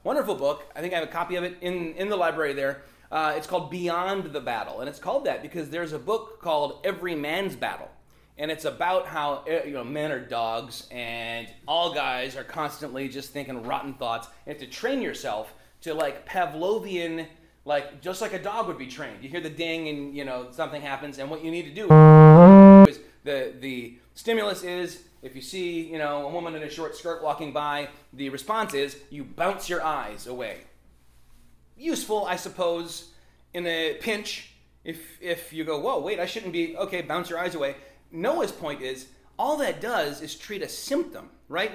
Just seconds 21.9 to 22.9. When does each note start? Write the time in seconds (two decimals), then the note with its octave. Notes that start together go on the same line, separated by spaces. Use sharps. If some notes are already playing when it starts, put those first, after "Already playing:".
Already playing: D#3
22.38 F3
22.48 G3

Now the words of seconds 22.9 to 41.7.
is the the stimulus is if you see you know a woman in a short skirt walking by, the response is you bounce your eyes away. Useful, I suppose in a pinch, if if you go, whoa, wait, I shouldn't be okay, bounce your eyes away. Noah's point is all that does is treat a symptom, right?